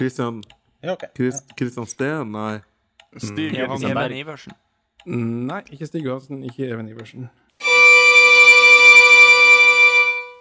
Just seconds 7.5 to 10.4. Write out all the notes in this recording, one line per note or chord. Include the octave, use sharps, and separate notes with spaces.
B4 D6